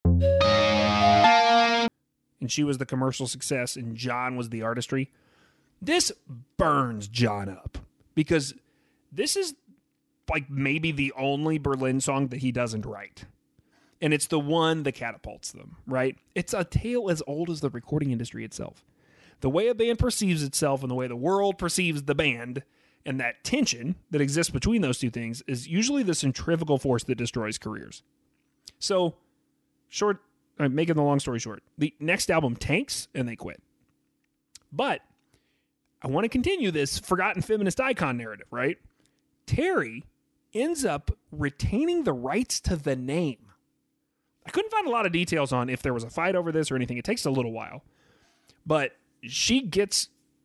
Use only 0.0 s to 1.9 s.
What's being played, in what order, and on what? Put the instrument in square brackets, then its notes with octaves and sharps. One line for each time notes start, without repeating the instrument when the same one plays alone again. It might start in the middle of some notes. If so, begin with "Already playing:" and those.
[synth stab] F2
[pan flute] C#5
[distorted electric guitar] G#2 D#5
[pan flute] F5
[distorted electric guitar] A#3 [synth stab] A5